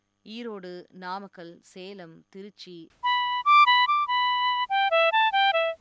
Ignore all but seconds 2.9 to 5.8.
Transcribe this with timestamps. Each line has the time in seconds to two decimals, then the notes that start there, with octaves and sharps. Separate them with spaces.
3.03 B5
3.45 D6
3.66 B5
3.87 D6
4.08 B5
4.70 G5
4.91 E5
5.12 A5
5.32 G5
5.53 E5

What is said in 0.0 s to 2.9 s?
ஈரோடு நாமக்கல் சேலம் திருச்சி